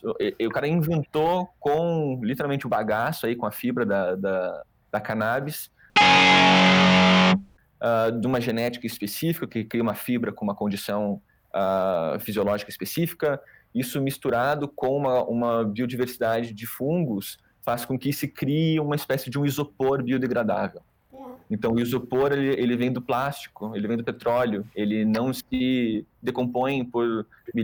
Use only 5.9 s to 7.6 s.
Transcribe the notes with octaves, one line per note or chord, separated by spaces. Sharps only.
F#2 G#4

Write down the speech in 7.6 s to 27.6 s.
ah, de uma genética específica, que cria uma fibra com uma condição ah, fisiológica específica, isso misturado com uma, uma biodiversidade de fungos faz com que se crie uma espécie de um isopor biodegradável. Então, o isopor, ele, ele vem do plástico, ele vem do petróleo, ele não se decompõe por,